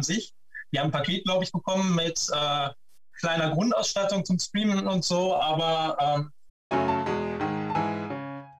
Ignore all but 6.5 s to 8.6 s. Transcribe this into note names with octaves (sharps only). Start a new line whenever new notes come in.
F#2 C#3 F#3 A3 G#5
A5
E2 B2 G#3
G#2 D#3 G#3
A5
G#2 E3 G#3 G#5
C#3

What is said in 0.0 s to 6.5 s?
sich. Die haben ein Paket, glaube ich, bekommen mit äh, kleiner Grundausstattung zum Streamen und so, aber ähm,